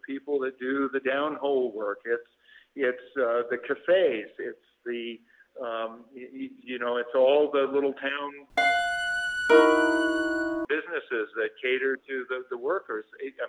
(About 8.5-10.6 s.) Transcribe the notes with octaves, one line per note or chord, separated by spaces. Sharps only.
F5 F#6
D#4 E4 F#4 A#4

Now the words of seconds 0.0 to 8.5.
people that do the downhole work. It's it's uh, the cafes. It's the um, you, you know, it's all the little town